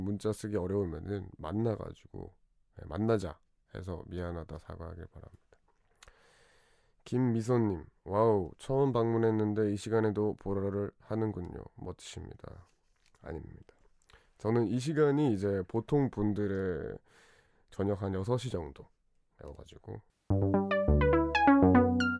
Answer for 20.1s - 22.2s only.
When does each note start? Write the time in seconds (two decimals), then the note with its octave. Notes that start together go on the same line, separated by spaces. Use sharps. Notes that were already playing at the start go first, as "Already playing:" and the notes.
20.30 G2
20.42 G2
20.54 G3
20.71 D5
20.88 D2
21.01 B4
21.13 E4
21.35 G#5
21.47 C#4
21.63 F#2
21.75 B3
22.00 F6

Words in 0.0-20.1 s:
문자 쓰기 어려우면은 만나가지고 예, 만나자 해서 미안하다 사과하길 바랍니다. 김미선님, 와우, 처음 방문했는데 이 시간에도 보라를 하는군요. 멋지십니다. 아닙니다. 저는 이 시간이 이제 보통 분들의 저녁 한 6시 정도 여가지고